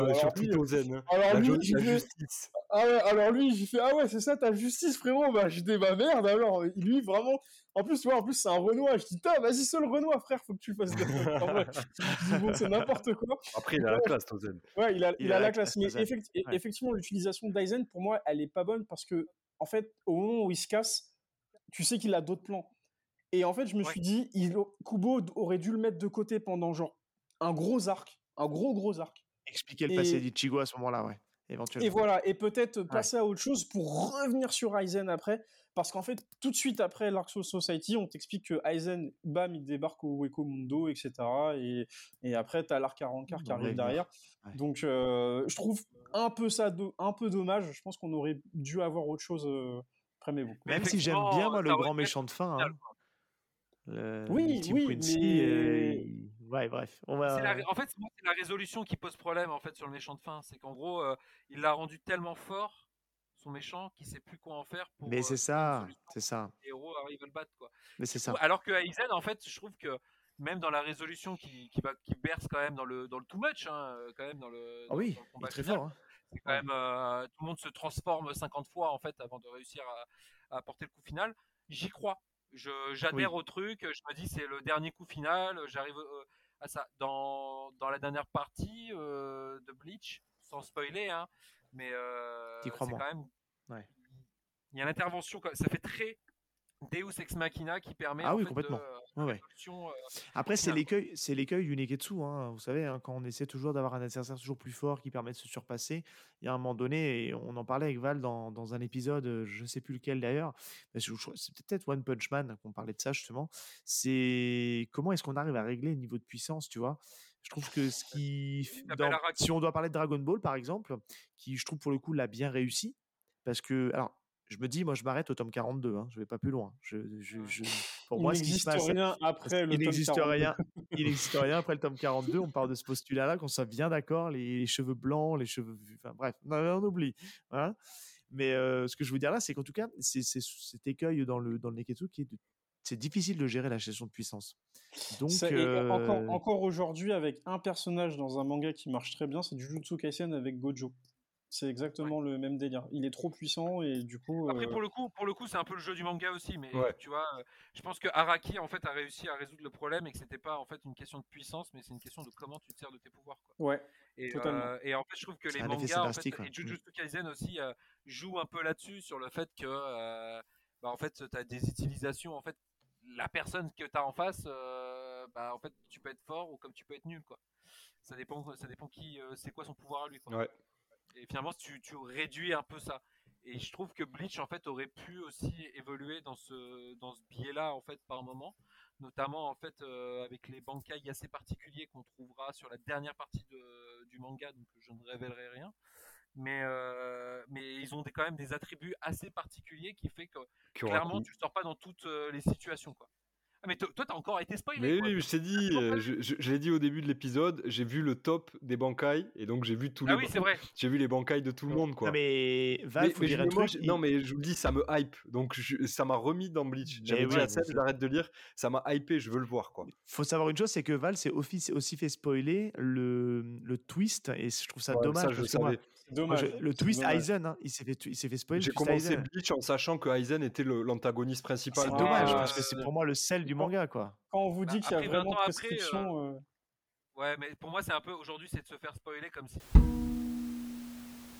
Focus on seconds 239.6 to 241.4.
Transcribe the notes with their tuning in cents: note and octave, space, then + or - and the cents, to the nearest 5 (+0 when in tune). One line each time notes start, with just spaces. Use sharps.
B3 -45 D#4 +0